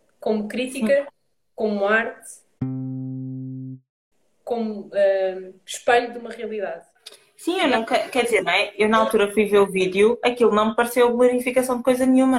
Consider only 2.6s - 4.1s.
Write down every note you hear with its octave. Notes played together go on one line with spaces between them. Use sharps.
C3 C4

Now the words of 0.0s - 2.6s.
como crítica, como arte,